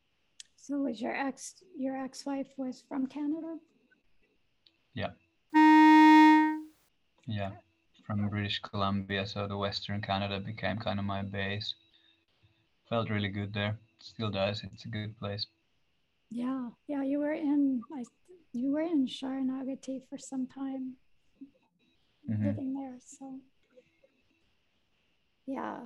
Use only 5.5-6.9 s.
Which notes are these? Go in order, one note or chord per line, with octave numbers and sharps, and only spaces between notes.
D#4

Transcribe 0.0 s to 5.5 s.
So was your ex your ex-wife was from Canada? Yeah.